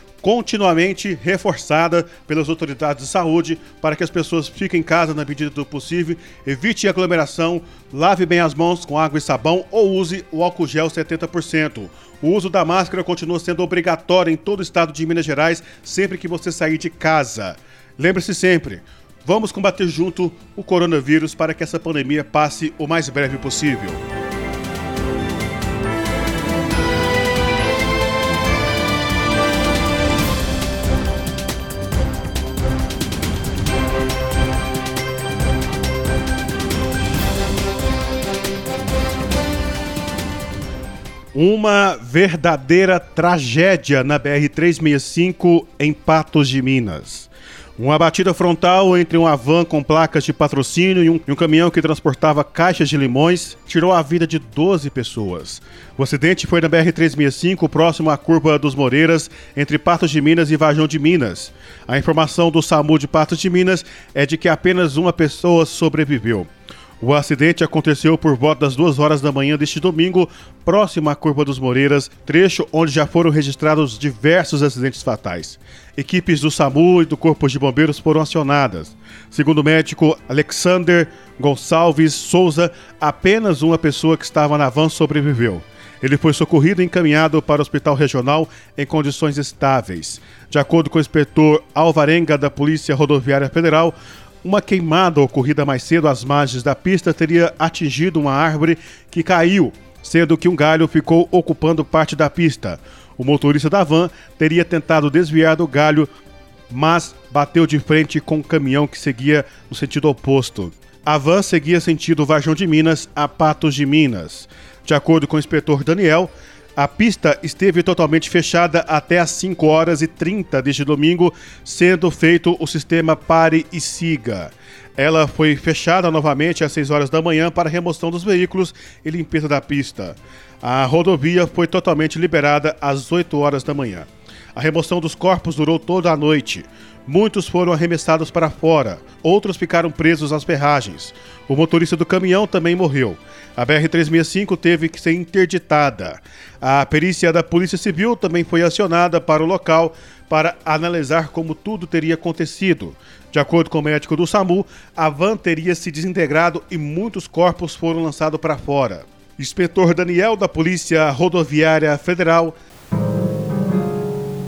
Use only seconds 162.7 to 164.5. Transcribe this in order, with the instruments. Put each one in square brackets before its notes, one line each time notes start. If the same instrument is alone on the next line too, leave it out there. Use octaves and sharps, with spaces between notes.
[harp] A2 C3 D#3 E3 G3 G#3
F#3
C#3 G3
C#3 F#3 G#3 D4 F4 G#4